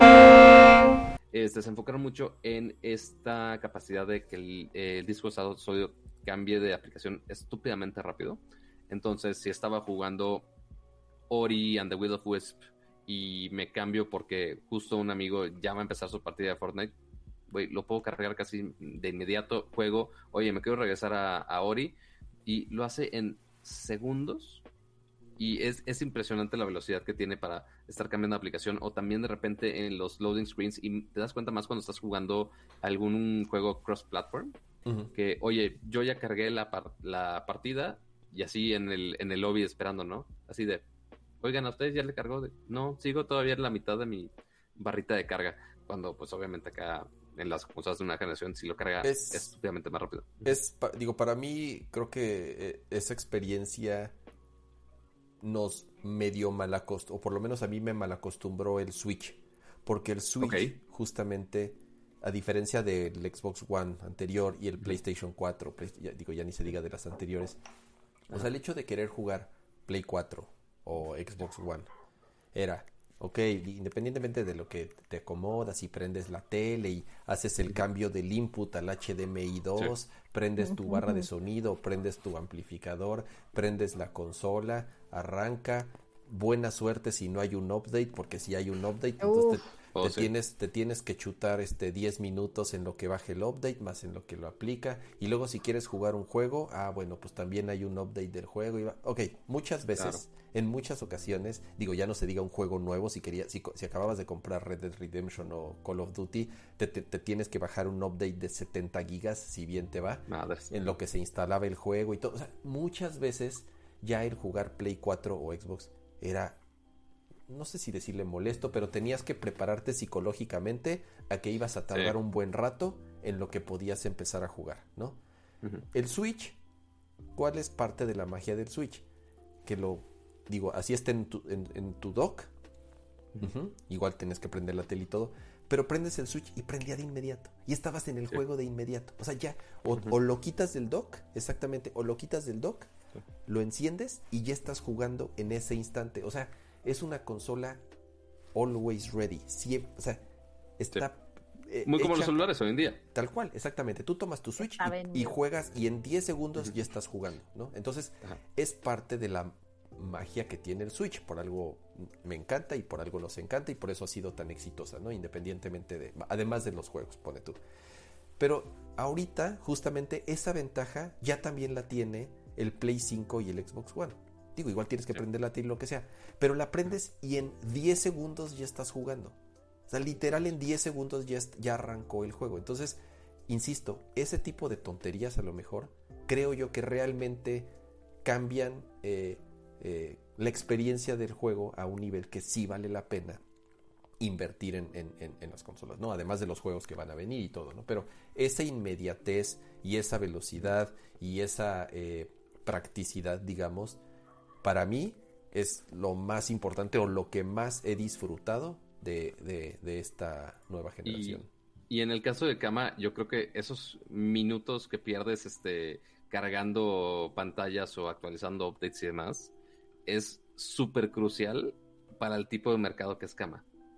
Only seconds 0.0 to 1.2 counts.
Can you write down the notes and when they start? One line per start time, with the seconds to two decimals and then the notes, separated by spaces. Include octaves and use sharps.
0.01 A#3 C4